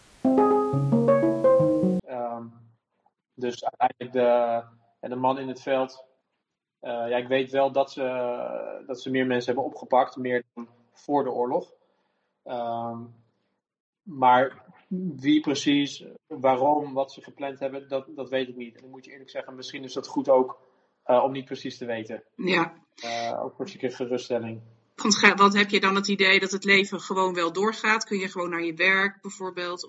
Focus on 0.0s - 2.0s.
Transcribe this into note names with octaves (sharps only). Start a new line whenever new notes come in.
C4
G#4
G#4
C#3
A#3
C#5
E4
C5
D#3
F#3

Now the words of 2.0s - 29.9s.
Um, dus uiteindelijk de, en de man in het veld. Uh, ja, ik weet wel dat ze, dat ze meer mensen hebben opgepakt, meer dan voor de oorlog. Um, maar wie precies, waarom, wat ze gepland hebben, dat, dat weet ik niet. En dan moet je eerlijk zeggen, misschien is dat goed ook uh, om niet precies te weten. Ja. Uh, ook voor een geruststelling. Want wat heb je dan het idee dat het leven gewoon wel doorgaat? Kun je gewoon naar je werk bijvoorbeeld?